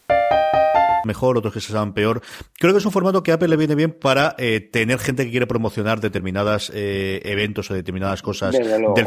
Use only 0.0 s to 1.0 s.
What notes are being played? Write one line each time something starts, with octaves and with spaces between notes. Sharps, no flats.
D5 F5
D#5 G5
D#5 G5
F5 A5
A5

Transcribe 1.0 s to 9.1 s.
mejor, otros que se salvan peor. Creo que es un formato que a Apple le viene bien para eh, tener gente que quiere promocionar determinadas eh, eventos o determinadas cosas del